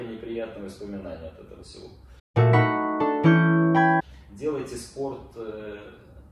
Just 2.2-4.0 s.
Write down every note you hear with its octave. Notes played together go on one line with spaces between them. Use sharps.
A#2 A3 F#4 E5
A3 D#4 F#5 B5 C#6 B6
D4 A4
E3 C#4 E4 C#6 G6
G5 B5 G#6